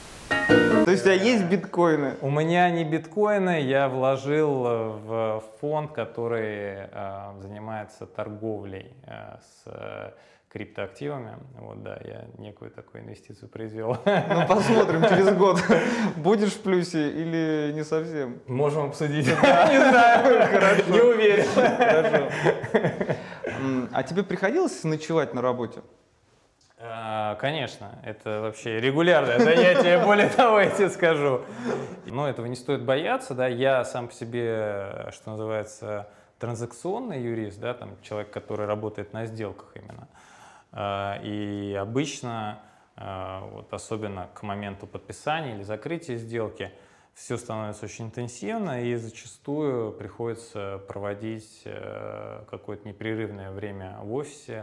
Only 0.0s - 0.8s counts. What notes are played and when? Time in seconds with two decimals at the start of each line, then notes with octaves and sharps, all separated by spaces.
0.31 C#4 D#5 A#6
0.49 A#1 D#4 A#4 B4
0.71 A3 D#4 G4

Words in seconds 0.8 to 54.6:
То есть у тебя есть биткоины? У меня не биткоины, я вложил в фонд, который э, занимается торговлей э, с криптоактивами. Вот, да, я некую такую инвестицию произвел. Ну, посмотрим через год, будешь в плюсе или не совсем. Можем обсудить. Не знаю, хорошо. Не уверен. Хорошо. А тебе приходилось ночевать на работе? А, конечно, это вообще регулярное занятие, более того, я тебе скажу. Но этого не стоит бояться, да, я сам по себе, что называется, транзакционный юрист, да, там человек, который работает на сделках именно. А, и обычно, а, вот особенно к моменту подписания или закрытия сделки, все становится очень интенсивно, и зачастую приходится проводить э, какое-то непрерывное время в офисе,